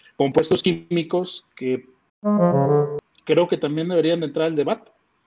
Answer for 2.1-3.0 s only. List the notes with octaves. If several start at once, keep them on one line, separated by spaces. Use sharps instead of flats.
G#3
F3
C#3
D3